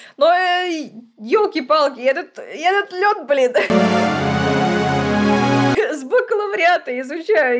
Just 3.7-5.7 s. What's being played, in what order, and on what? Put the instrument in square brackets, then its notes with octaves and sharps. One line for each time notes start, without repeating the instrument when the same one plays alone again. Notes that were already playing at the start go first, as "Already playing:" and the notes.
Already playing: [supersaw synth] G#2 F#3 A3 D5 F5
F2 C#3 G#3 F#5
B2 G#3 C#4 G#5
F#5